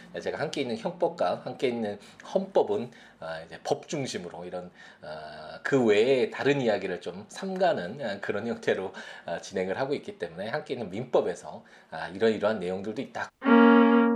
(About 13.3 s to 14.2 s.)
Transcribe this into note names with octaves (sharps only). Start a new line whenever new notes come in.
A#3 C#4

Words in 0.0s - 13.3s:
제가 함께 있는 형법과 함께 있는 헌법은 어, 이제 법 중심으로 이런 어, 그 외에 다른 이야기를 좀 삼가는 그런 형태로 어, 진행을 하고 있기 때문에 함께 있는 민법에서 아, 이러이러한 내용들도 있다.